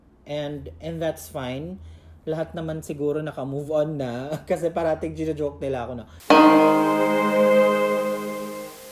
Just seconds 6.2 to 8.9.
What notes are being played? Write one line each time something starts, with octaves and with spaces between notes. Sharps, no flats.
D#3 G#3 C5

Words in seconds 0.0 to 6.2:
And, and that's fine lahat naman siguro naka-move on na kasi parating gina-joke nila ako na